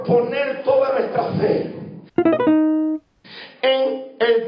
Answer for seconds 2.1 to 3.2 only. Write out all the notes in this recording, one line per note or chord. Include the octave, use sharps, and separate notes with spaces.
F4
E4
D#5
B4
D#4